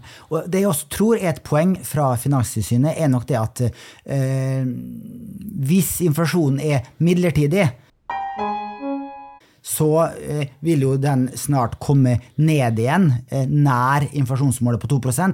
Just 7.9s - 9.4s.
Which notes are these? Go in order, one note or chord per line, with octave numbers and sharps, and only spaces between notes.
G5 A#5
G#3 G#5 B5
C#4